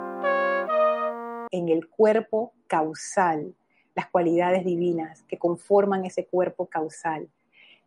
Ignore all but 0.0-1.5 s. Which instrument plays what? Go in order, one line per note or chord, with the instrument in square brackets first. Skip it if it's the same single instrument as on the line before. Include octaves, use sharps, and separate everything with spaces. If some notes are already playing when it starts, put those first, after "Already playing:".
Already playing: [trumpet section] G3 C4 F4
C#5
A#3 D#5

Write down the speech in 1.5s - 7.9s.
En el cuerpo causal, las cualidades divinas que conforman ese cuerpo causal.